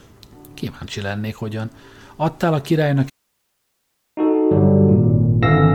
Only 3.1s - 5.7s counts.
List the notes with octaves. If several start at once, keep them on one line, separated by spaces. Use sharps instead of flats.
D#4 F#4 A4
G2 D3 F#3 G3
G#1 A#2
G#1 D3 E3 F5 E6 A#6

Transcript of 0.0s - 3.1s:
Kíváncsi lennék, hogyan. Adtál a királynak